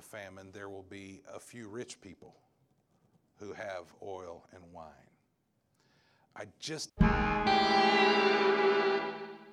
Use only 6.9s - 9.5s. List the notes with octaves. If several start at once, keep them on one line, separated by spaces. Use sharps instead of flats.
D#2 G#3 A3 G#4
F#2 A#2 E3 G4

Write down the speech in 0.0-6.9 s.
famine there will be a few rich people who have oil and wine. I just